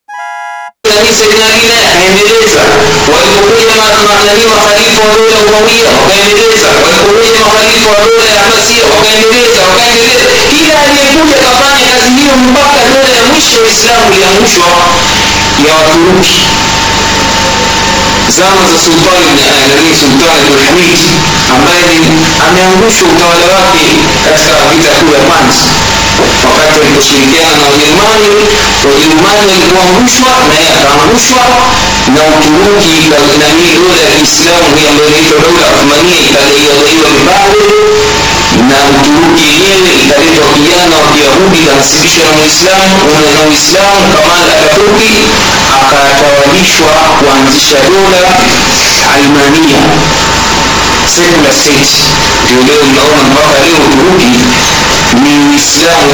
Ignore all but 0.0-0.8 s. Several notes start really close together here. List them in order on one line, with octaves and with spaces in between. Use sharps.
G#5 B5 F5